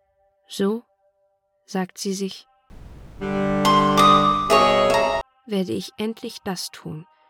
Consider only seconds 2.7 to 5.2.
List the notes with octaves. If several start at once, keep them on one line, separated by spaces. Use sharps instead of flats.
D3 G3
C6
D6 D#6
B2 G3 G#4 C#5 D#5 E5
E5 A#5